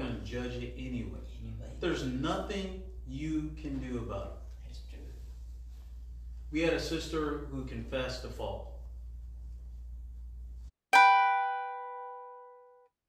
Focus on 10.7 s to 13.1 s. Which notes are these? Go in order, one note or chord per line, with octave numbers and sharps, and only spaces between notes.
B4 G5